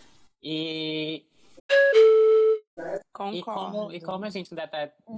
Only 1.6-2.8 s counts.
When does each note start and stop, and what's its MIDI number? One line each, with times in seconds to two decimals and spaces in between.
1.70 1.93 73
1.94 2.52 69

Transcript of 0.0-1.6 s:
E